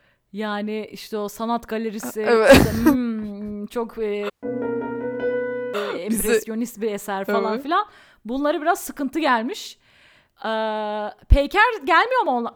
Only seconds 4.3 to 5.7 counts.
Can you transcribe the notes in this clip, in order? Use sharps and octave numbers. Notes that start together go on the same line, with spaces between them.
B2 A#3 C#4 B4
A#4
A#4
B4
B4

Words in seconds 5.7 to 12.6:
empresyonist bir eser falan Evet. filan. Bunlara biraz sıkıntı gelmiş. Ee, Peyker gelmiyor mu onlar?